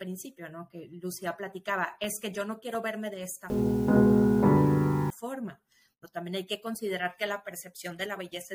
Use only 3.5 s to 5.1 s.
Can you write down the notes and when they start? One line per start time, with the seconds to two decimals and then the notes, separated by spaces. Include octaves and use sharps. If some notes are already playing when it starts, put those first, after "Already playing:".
Already playing: C#2 B2 G#3
3.88 C#2 B2 G#3
4.42 F#2 D3 G3 B3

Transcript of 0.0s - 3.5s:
principio, ¿no? Que Lucía platicaba, es que yo no quiero verme de esta